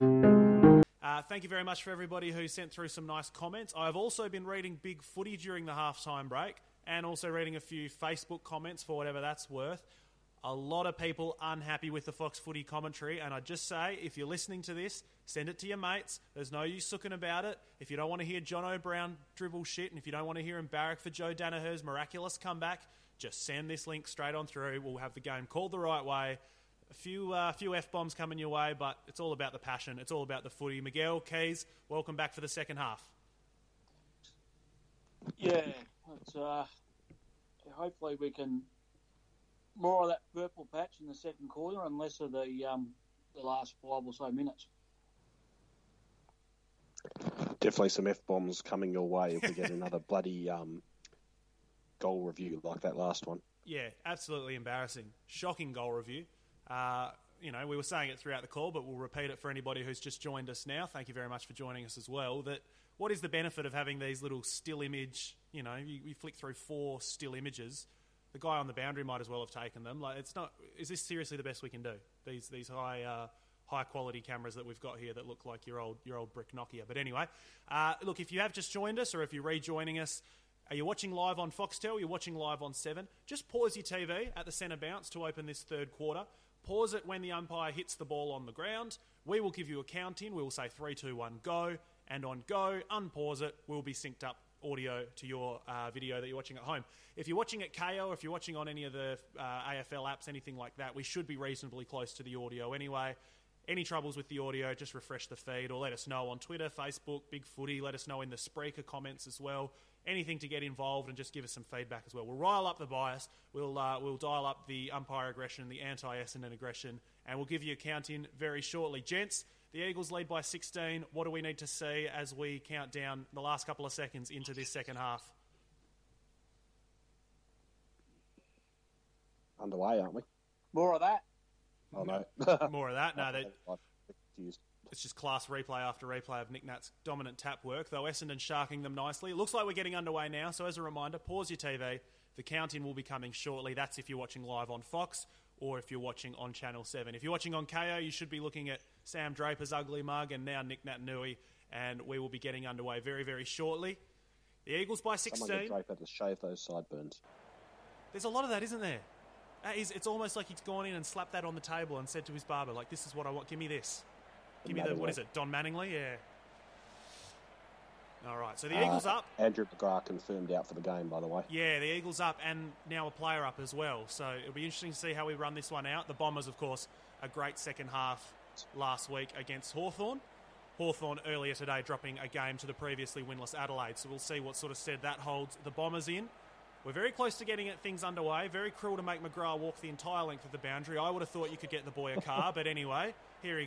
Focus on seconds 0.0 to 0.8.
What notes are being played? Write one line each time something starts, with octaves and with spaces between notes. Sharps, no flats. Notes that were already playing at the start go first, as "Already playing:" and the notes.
Already playing: C3
G#3
D#3